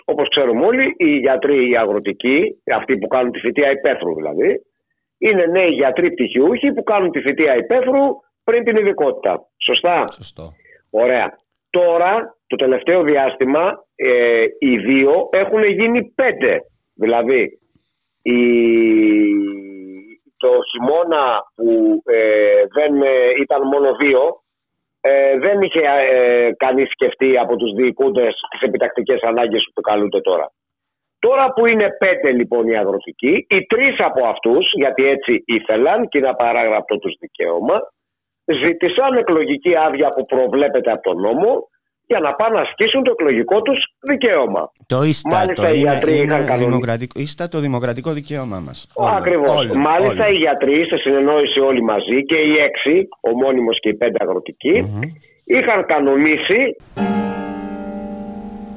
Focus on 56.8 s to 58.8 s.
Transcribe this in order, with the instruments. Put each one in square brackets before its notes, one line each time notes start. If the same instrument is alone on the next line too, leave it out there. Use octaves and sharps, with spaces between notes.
[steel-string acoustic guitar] G3 G#3 A#3 D4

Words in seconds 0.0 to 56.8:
Όπως ξέρουμε όλοι, οι γιατροί οι αγροτικοί, αυτοί που κάνουν τη θητεία υπαίθρου δηλαδή, είναι νέοι γιατροί πτυχιούχοι που κάνουν τη θητεία υπαίθρου πριν την ειδικότητα. Σωστά; Σωστό. Ωραία. Τώρα, το τελευταίο διάστημα, ε, οι δύο έχουν γίνει πέντε. Δηλαδή, η, το χειμώνα που ε, δεν ε, ήταν μόνο δύο, ε, δεν είχε ε, κανείς σκεφτεί από τους διοικούντες τις επιτακτικές ανάγκες που καλούνται τώρα. Τώρα που είναι πέντε λοιπόν οι αγροτικοί, οι τρεις από αυτούς, γιατί έτσι ήθελαν και είναι απαράγραπτο τους δικαίωμα, ζήτησαν εκλογική άδεια που προβλέπεται από τον νόμο για να πάνε να ασκήσουν το εκλογικό τους δικαίωμα. Το ίστα, Μάλιστα, το οι γιατροί είναι, είχαν δημοκρατικό, ίστα το δημοκρατικό δικαίωμά μας. Ακριβώς. Μάλιστα οι γιατροί, σε συνεννόηση όλοι μαζί και οι έξι, ο μόνιμος και οι πέντε είχαν κανονίσει